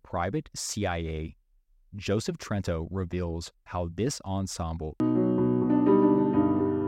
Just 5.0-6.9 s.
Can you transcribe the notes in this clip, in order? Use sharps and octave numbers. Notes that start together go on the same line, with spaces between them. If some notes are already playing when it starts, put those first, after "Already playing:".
Already playing: B2 D#4
F#3
B2
B2
D4
G3 D#4
D4
D3
D4
G2 D#4
G3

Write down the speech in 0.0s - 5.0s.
private CIA, Joseph Trento reveals how this ensemble